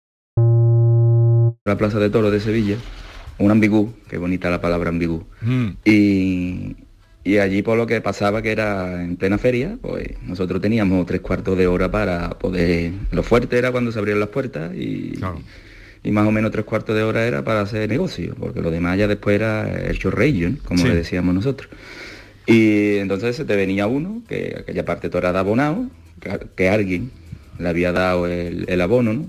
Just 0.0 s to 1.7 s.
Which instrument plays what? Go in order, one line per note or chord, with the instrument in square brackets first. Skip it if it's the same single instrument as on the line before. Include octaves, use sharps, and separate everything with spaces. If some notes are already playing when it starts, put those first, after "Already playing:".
[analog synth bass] A#2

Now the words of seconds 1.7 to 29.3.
la Plaza de Toro de Sevilla, un ambigú, qué bonita la palabra ambigú. Mm. Y, y allí por lo que pasaba que era en plena feria, pues nosotros teníamos tres cuartos de hora para poder... Lo fuerte era cuando se abrían las puertas y, Claro. y más o menos tres cuartos de hora era para hacer negocio, porque lo demás ya después era el chorreillo, ¿no? como Sí. le decíamos nosotros. Y entonces se te venía uno, que aquella parte toda era de abonado, que, alguien le había dado el, el abono, ¿no?